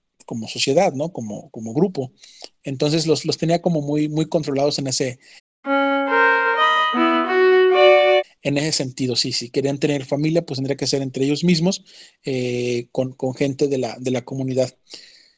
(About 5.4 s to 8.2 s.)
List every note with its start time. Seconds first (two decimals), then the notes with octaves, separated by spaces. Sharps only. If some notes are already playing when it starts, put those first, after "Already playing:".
5.67 C#4
6.08 A#4 C5
6.57 D#5 B5
6.94 B3 E4
7.26 F#4
7.72 F#4 D5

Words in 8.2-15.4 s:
en ese sentido. Sí, si querían tener familia, pues tendría que ser entre ellos mismos, eh, con, con, gente de la, de la comunidad.